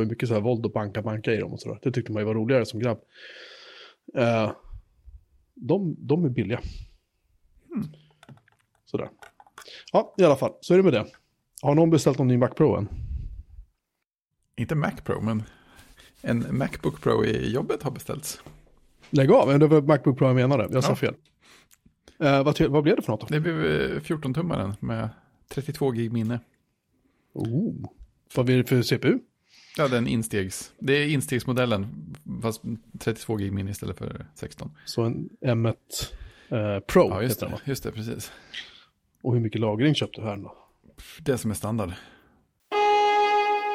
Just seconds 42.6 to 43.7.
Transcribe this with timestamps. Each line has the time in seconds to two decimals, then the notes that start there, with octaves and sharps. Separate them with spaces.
42.74 G#4